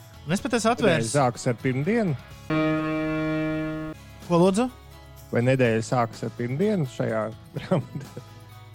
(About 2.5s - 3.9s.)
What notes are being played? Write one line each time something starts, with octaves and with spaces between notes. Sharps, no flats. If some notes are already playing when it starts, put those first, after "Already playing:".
Already playing: D#3
D#3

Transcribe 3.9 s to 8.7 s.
Ko lūdzu? vai nedēļa sākas ar pirmdienu šajā grāmatā?